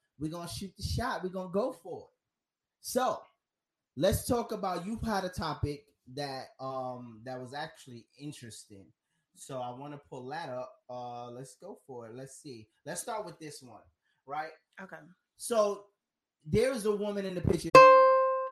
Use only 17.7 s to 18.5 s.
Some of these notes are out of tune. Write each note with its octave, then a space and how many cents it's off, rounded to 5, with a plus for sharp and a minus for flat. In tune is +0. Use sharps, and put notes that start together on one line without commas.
C5 +5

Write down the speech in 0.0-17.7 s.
We're gonna shoot the shot. We're gonna go for it. So let's talk about you had a topic that um that was actually interesting. So I want to pull that up. Uh let's go for it. Let's see. Let's start with this one, right? Okay. So there's a woman in the picture.